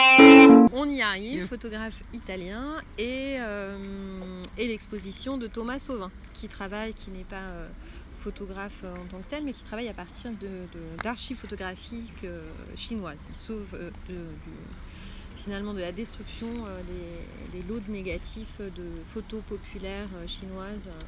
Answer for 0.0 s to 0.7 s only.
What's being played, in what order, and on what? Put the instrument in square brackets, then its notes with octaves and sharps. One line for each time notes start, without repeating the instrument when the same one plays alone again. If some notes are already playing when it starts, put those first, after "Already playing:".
Already playing: [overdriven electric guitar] C4
[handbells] C#4 E4 A4
A#3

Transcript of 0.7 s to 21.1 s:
On y arrive, photographe italien, et, et l'exposition de Thomas Sauvin, qui travaille, qui n'est pas photographe en tant que tel, mais qui travaille à partir d'archives de, photographiques chinoises. Il sauve de, finalement de la destruction euh, des, lots négatifs de photos populaires euh, chinoises.